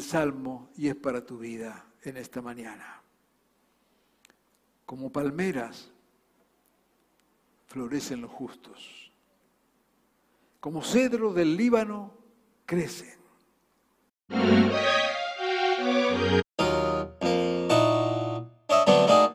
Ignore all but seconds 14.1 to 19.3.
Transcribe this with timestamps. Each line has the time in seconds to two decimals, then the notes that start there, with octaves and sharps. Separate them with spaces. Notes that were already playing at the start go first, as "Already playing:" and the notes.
14.29 G2 A3 A#3 C4 F#4 F6
14.66 C#5 D#5 G5 D#6 G#6 B6
15.02 F5
15.35 F#4 F5 G5
15.77 B3 C#5 D6
16.08 F#2 G#4 A#4 G6
16.59 D#2 F#3 F4 A#4 D#6
17.22 F2 A#3
17.70 A#2 D#4 E4 F#5 A5 C#6
18.70 D4 C#5 D#5 E5
18.87 D3 F#3 A3 B3 C4 D4
19.07 A3 A#3 D4 D#4 F#4 G#4